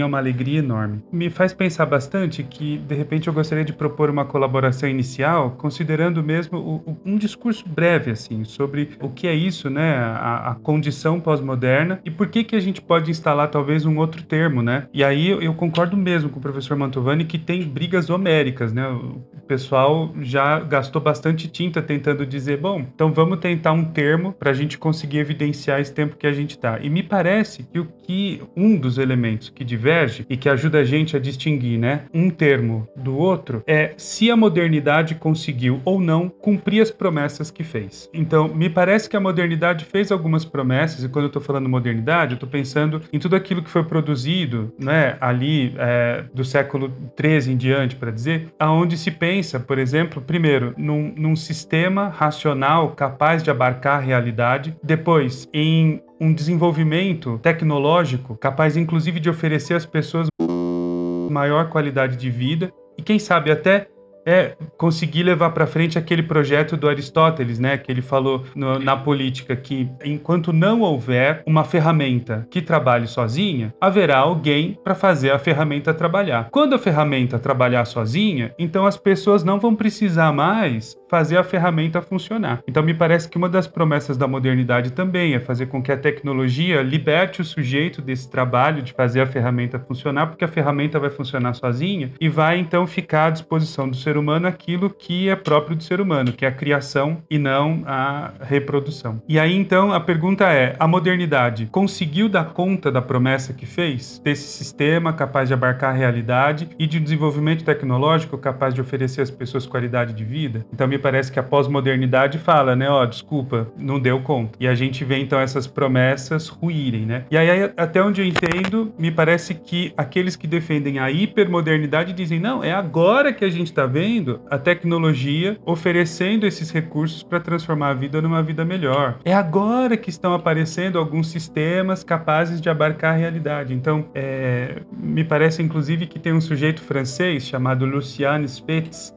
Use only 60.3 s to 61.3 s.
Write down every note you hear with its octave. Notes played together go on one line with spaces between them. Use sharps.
E2
F2